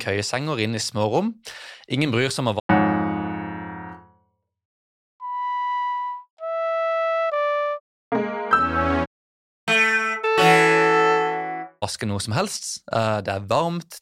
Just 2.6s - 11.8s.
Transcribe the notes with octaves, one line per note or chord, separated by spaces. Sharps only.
F2 G#2 C#5 F#5
B5
E5
D5
G#3 A#3
E2 C#4 E6 G6
A3
A4
E3 C#4 F#4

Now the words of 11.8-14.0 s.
vaske noe som helst. Det er varmt,